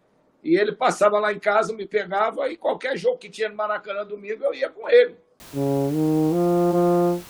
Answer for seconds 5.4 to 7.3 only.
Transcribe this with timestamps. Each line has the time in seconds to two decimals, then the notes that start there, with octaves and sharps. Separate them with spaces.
5.54 C#3
5.94 D#3
6.33 F3
6.73 F3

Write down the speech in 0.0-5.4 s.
E ele passava lá em casa, me pegava, e qualquer jogo que tinha no Maracanã domingo, eu ia com ele.